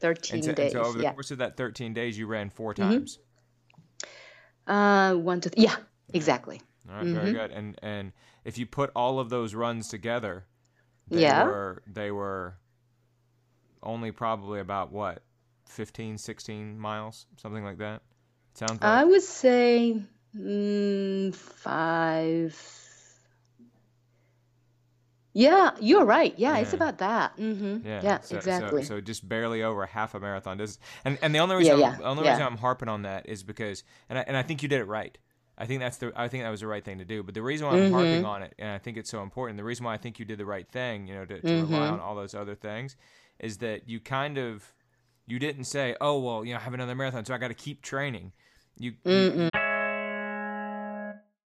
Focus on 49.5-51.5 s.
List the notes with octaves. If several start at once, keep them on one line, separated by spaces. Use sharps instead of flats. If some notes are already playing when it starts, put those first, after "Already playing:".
G#3 C#5 E5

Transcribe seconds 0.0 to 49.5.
13 and so, and days. so over the yeah. course of that 13 days, you ran four times. Uh, one, two, th- yeah, exactly. All right, very good. And and if you put all of those runs together, they Yeah. were they were only probably about what 15, 16 miles, something like that. Sounds I would say mm, five. Yeah, you're right. Yeah, it's about that. Mm-hmm. Yeah, so, exactly. So, so just barely over half a marathon. Does and and the only reason Yeah, I'm, the only yeah. reason I'm harping on that is because and I, and I think you did it right. I think that's the I think that was the right thing to do. But the reason why I'm harping Mm-hmm. on it and I think it's so important, the reason why I think you did the right thing, you know, to, to Mm-hmm. rely on all those other things, is that you kind of you didn't say, oh well, you know, I have another marathon, so I got to keep training. You, you